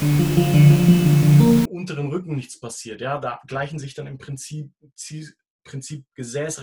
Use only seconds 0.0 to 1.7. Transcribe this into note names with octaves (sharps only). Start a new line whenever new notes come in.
D3
F3
F3
D3
F3
F3
D3
D3
A#3